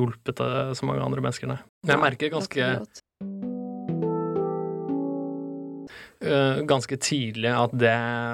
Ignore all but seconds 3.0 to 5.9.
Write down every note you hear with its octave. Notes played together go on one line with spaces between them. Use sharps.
G3
B3
E3
A4
G4
C#4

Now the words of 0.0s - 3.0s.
hjulpet eh, så mange andre mennesker, nei. Men jeg merker ganske,